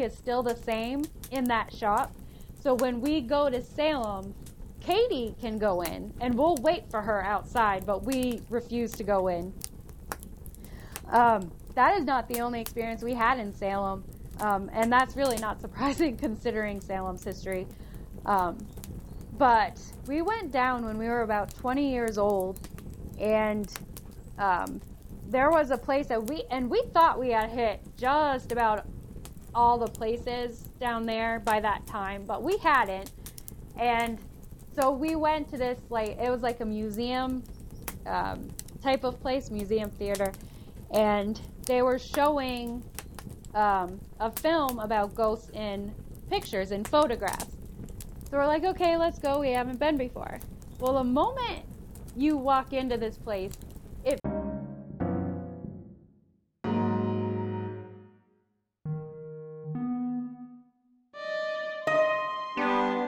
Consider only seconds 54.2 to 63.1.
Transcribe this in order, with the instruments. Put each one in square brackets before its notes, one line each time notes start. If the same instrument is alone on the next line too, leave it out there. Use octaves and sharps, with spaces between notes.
[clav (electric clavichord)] C#2 G3 C#4 D#4
F#2 B2 E3 F3 B3 C#4
[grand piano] G#2 F#3 A#3
[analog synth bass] D#3
B3
[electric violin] D5 D#5
[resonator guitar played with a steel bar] D#5 [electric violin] C6
[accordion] G3 D4 G4 [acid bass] B3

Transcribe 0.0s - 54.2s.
is still the same in that shop. So when we go to Salem, Katie can go in, and we'll wait for her outside, but we refuse to go in. Um, that is not the only experience we had in Salem, um, and that's really not surprising considering Salem's history. Um, but we went down when we were about 20 years old, and um, there was a place that we and we thought we had hit just about all the places down there by that time, but we hadn't. And so we went to this like it was like a museum um, type of place, museum theater, and they were showing um, a film about ghosts in pictures and photographs. So we're like, okay, let's go. We haven't been before. Well, the moment you walk into this place, it